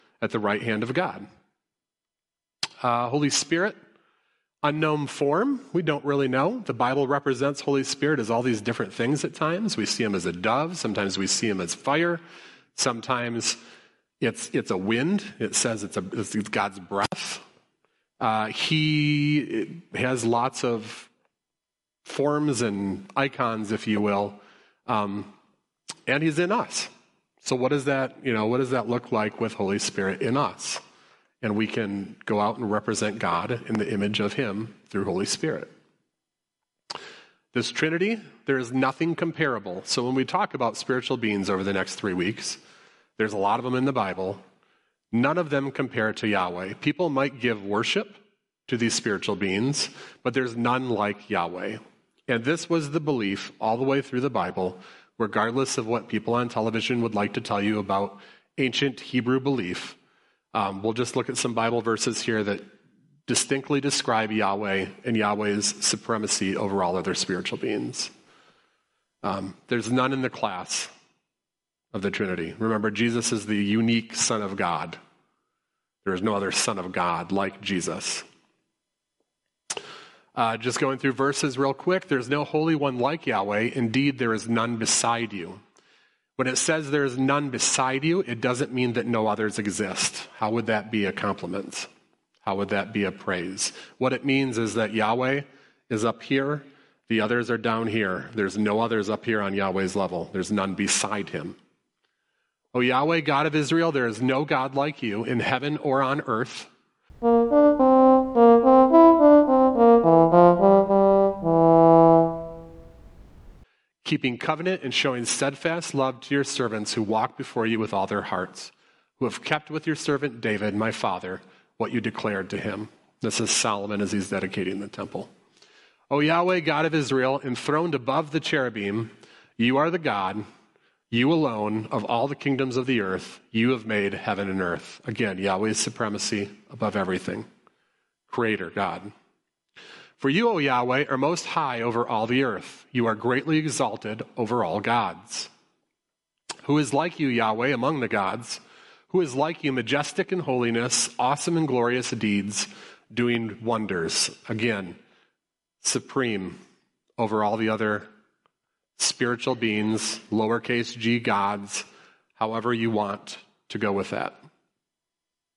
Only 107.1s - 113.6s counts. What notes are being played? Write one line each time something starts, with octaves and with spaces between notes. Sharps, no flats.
A#3
D4
C4
A#3
C4
E4
D4
C4
A#3
E3
F3
G3
G3
E3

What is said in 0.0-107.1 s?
at the right hand of God. Uh, Holy Spirit, unknown form, we don't really know. The Bible represents Holy Spirit as all these different things at times. We see him as a dove, sometimes we see him as fire, sometimes it's, it's a wind. It says it's, a, it's God's breath. Uh, he has lots of forms and icons, if you will, um, and he's in us. So what does that, you know, what does that look like with Holy Spirit in us? And we can go out and represent God in the image of Him through Holy Spirit. This Trinity, there is nothing comparable. So when we talk about spiritual beings over the next three weeks, there's a lot of them in the Bible. None of them compare to Yahweh. People might give worship to these spiritual beings, but there's none like Yahweh. And this was the belief all the way through the Bible, regardless of what people on television would like to tell you about ancient Hebrew belief um, we'll just look at some Bible verses here that distinctly describe Yahweh and Yahweh's supremacy over all other spiritual beings. Um, there's none in the class of the Trinity. Remember, Jesus is the unique Son of God. There is no other Son of God like Jesus. Uh, just going through verses real quick. There's no Holy One like Yahweh. Indeed, there is none beside you. When it says there is none beside you, it doesn't mean that no others exist. How would that be a compliment? How would that be a praise? What it means is that Yahweh is up here, the others are down here. There's no others up here on Yahweh's level, there's none beside him. O Yahweh, God of Israel, there is no God like you in heaven or on earth,